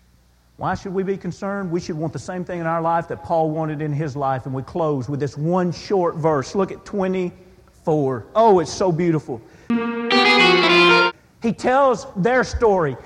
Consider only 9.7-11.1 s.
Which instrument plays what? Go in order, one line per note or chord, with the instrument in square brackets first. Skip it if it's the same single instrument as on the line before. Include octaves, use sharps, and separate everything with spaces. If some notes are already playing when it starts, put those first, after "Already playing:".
Already playing: [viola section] A#3
[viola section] B3 [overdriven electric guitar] G4
[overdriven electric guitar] G#4
[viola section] F3 [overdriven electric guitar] F#4
[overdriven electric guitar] E4
F4
A#4